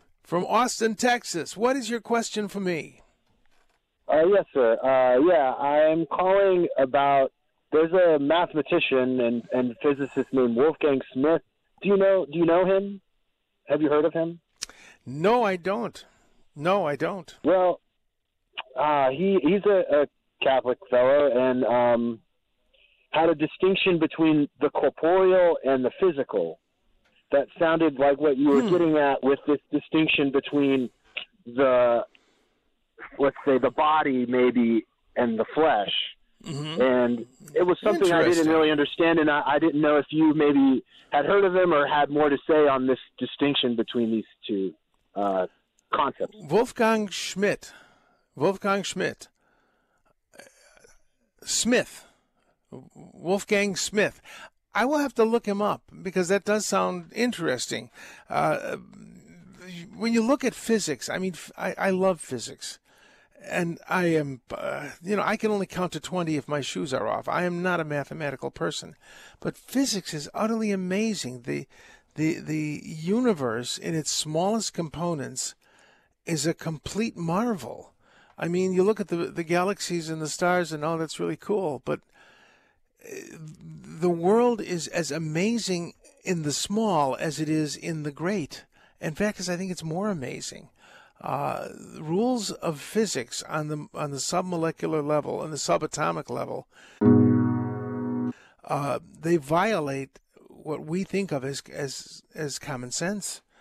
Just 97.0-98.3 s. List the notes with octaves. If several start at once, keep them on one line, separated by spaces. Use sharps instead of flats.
G#2 B2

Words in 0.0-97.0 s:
from Austin, Texas. What is your question for me? Uh, yes, sir. Uh, yeah, I'm calling about. There's a mathematician and, and physicist named Wolfgang Smith. Do you know? Do you know him? Have you heard of him? No, I don't. No, I don't. Well, uh, he he's a, a Catholic fellow and um, had a distinction between the corporeal and the physical that sounded like what you were hmm. getting at with this distinction between the let's say the body maybe and the flesh. Mm-hmm. and it was something i didn't really understand and I, I didn't know if you maybe had heard of them or had more to say on this distinction between these two uh, concepts. Wolfgang schmidt. Wolfgang schmidt. Smith. Wolfgang smith I will have to look him up because that does sound interesting. Uh, when you look at physics, I mean, I, I love physics. And I am, uh, you know, I can only count to 20 if my shoes are off. I am not a mathematical person. But physics is utterly amazing. The, the, the universe in its smallest components is a complete marvel. I mean, you look at the, the galaxies and the stars and oh, that's really cool. But the world is as amazing in the small as it is in the great. In fact, I think it's more amazing. Uh, rules of physics on the on the submolecular level and the subatomic level,